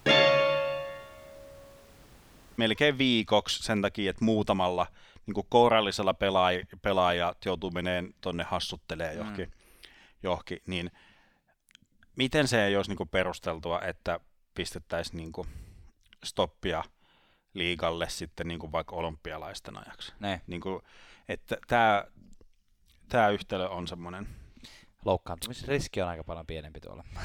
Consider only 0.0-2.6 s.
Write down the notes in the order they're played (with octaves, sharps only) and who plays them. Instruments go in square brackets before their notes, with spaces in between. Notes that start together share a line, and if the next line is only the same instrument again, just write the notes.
[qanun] C#5 D#5 F5 A5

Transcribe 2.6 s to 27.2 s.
melkein viikoksi sen takia, että muutamalla niin kuin kourallisella pelaaj- pelaajat joutuu meneen tonne hassuttelee johonkin, mm. johonkin niin miten se ei olisi niin kuin perusteltua, että pistettäisiin niin kuin stoppia liigalle sitten niin kuin vaikka olympialaisten ajaksi. Ne. Niin kuin, että tämä, tämä yhtälö on semmoinen, Loukkaantumisriski on aika paljon pienempi tuolla.